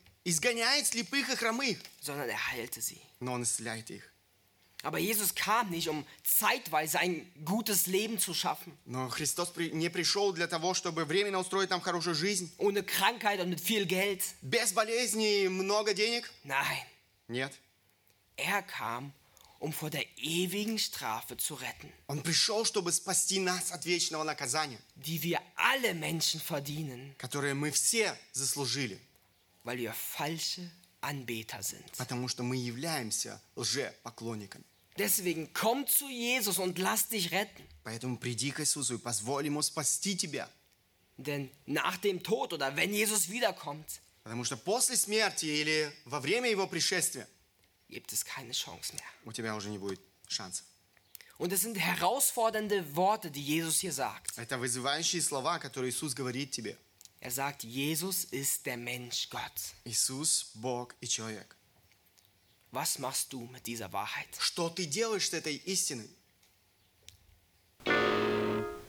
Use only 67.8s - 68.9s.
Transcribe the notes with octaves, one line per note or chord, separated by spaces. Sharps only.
G#1 A2 D4 D#4 F4 F#4 G#4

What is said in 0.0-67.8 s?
изгоняет слепых и хромых, sondern er heilte sie. но он исцеляет их. Aber Jesus kam nicht, um zeitweise ein gutes Leben zu schaffen, Но Христос не пришел для того, чтобы временно устроить нам хорошую жизнь. ohne Krankheit und mit viel Geld. Без болезней и много денег? Nein, Нет. er kam, um vor der ewigen Strafe zu retten, Он пришел, чтобы спасти нас от вечного наказания, die wir alle Menschen verdienen, которое мы все заслужили, weil wir falsche Anbeter sind. потому что мы являемся лжепоклонниками. Deswegen komm zu Jesus und lass dich retten. Поэтому приди к Иисусу и позволь Ему спасти тебя. Denn nach dem Tod oder wenn Jesus wiederkommt, Потому что после смерти или во время Его пришествия gibt es keine Chance mehr. у тебя уже не будет шансов. Und es sind herausfordernde Worte, die Jesus hier sagt. Это вызывающие слова, которые Иисус говорит тебе. Er sagt, Jesus ist der Mensch Gott. Иисус – Бог и человек. Was machst du mit dieser Wahrheit? Что ты делаешь с этой истиной?